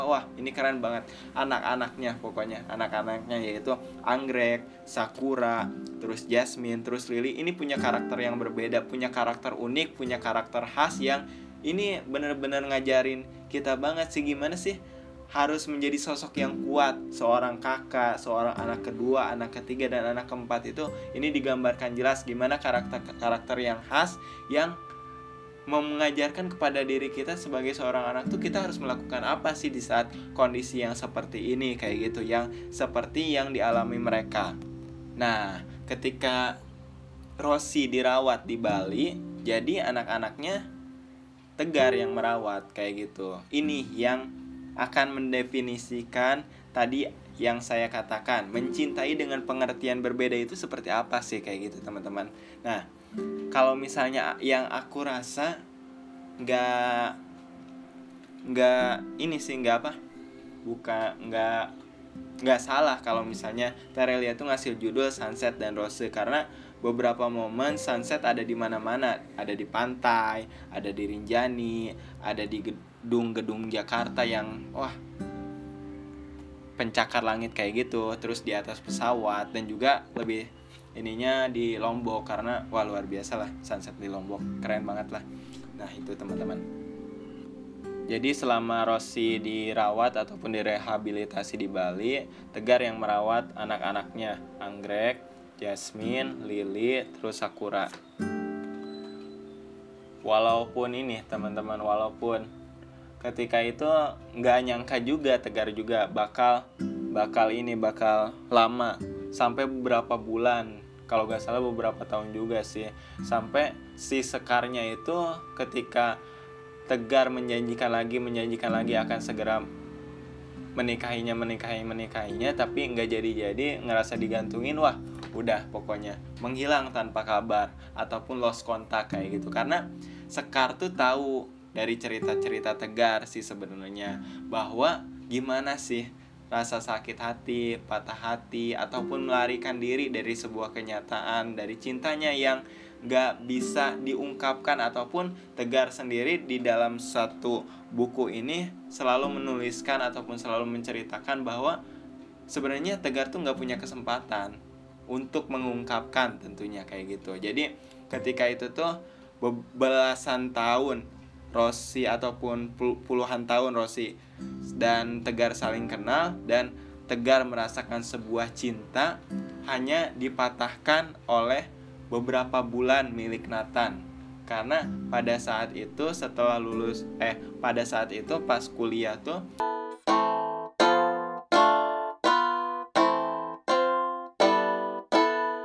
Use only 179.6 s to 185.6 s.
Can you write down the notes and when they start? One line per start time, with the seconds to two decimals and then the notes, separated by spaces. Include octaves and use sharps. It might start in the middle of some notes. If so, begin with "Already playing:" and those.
Already playing: B3 E4 A4
180.07 E3 A3 C4
180.80 F3 B3 F4 A4 C5
181.52 A3 D4 F4
182.24 B3 F4 B4
182.96 E3 A3 C4 E4
183.68 C4 F4 C5
184.40 G3 B3 E4 A4
185.12 B3 E4 A4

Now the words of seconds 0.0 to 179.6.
Wah ini keren banget. Anak-anaknya pokoknya. Anak-anaknya yaitu Anggrek Sakura terus Jasmine terus Lily. Ini punya karakter yang berbeda punya karakter unik punya karakter khas yang ini benar-benar ngajarin kita banget sih gimana sih harus menjadi sosok yang kuat seorang kakak, seorang anak kedua, anak ketiga dan anak keempat itu ini digambarkan jelas gimana karakter karakter yang khas yang mengajarkan kepada diri kita sebagai seorang anak tuh kita harus melakukan apa sih di saat kondisi yang seperti ini kayak gitu yang seperti yang dialami mereka. Nah, ketika Rossi dirawat di Bali, jadi anak-anaknya Tegar yang merawat kayak gitu. Ini yang akan mendefinisikan tadi yang saya katakan mencintai dengan pengertian berbeda itu seperti apa sih kayak gitu teman-teman nah kalau misalnya yang aku rasa nggak nggak ini sih nggak apa buka nggak nggak salah kalau misalnya Terelia tuh ngasih judul Sunset dan Rose karena beberapa momen sunset ada di mana-mana. Ada di pantai ada di Rinjani ada di gedung-gedung Jakarta yang wah pencakar langit kayak gitu terus di atas pesawat dan juga lebih ininya di Lombok karena wah luar biasa lah sunset di Lombok. Keren banget lah. Nah itu teman-teman. Jadi selama Rossi dirawat ataupun direhabilitasi di Bali, Tegar yang merawat anak-anaknya, Anggrek, Jasmine, Lily, terus Sakura. Walaupun ini teman-teman, walaupun ketika itu nggak nyangka juga Tegar juga bakal bakal ini bakal lama sampai beberapa bulan kalau nggak salah beberapa tahun juga sih sampai si sekarnya itu ketika Tegar menjanjikan lagi menjanjikan lagi akan segera menikahinya menikahi menikahinya tapi nggak jadi jadi ngerasa digantungin wah udah pokoknya menghilang tanpa kabar ataupun lost kontak kayak gitu. Karena Sekar tuh tahu dari cerita-cerita tegar sih sebenarnya bahwa gimana sih rasa sakit hati, patah hati, ataupun melarikan diri dari sebuah kenyataan dari cintanya yang gak bisa diungkapkan ataupun tegar sendiri di dalam satu buku ini selalu menuliskan ataupun selalu menceritakan bahwa sebenarnya tegar tuh gak punya kesempatan untuk mengungkapkan tentunya kayak gitu. Jadi ketika itu tuh belasan tahun Rossi ataupun puluhan tahun Rossi dan Tegar saling kenal dan Tegar merasakan sebuah cinta hanya dipatahkan oleh beberapa bulan milik Nathan. Karena pada saat itu setelah lulus eh pada saat itu pas kuliah tuh